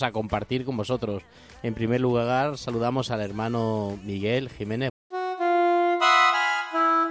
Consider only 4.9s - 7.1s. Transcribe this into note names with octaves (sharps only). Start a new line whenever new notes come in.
F#4
F4
E5 F#5 B5 C6 D#6 E6
G#5 B5 F6
E4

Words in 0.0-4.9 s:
a compartir con vosotros. En primer lugar, saludamos al hermano Miguel Jiménez.